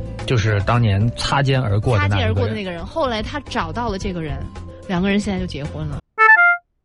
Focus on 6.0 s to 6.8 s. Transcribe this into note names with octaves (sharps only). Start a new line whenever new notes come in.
A4
A5
F5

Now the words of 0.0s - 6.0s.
就是当年擦肩而过的擦肩而过的。那个人。后来他找到了这个人，两个人现在就结婚了。